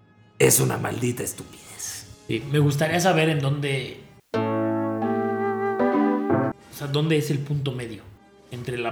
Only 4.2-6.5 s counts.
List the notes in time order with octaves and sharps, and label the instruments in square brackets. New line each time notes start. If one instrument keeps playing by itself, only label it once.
[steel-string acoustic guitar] A2 [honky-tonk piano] A3 [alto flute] C#4
[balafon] A#3 [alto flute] G4
[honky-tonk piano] B3 [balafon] D5
[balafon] A3 D4 F#4
[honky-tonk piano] A2 C3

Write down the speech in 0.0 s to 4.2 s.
es una maldita estupidez. Sí, me gustaría saber en dónde,